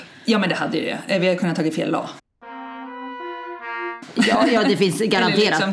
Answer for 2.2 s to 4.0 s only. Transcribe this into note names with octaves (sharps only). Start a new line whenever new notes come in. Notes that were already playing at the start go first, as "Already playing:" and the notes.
A#3 C4
B4
F4
A#3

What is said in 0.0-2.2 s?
Ja, men det hade ju det. Eh, Vi hade kunnat tagit fel dag.